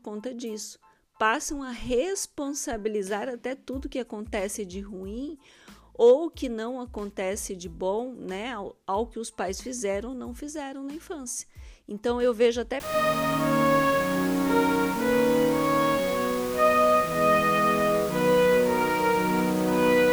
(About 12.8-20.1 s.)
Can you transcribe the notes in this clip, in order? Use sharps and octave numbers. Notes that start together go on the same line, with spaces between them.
D#3 A#3 C#4 D#5
C#5
D#3 F#3 C#4
A#4
D#3 A#3 C#4 B4
C#5
F#3 B3
D#5
E3 G#3 B3 D#5
D#3 F#3 B3 B4
A#4
D#3 F#3 B3
B4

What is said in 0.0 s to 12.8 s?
conta disso. Passam a responsabilizar até tudo que acontece de ruim ou que não acontece de bom, né, ao, ao que os pais fizeram ou não fizeram na infância. Então eu vejo até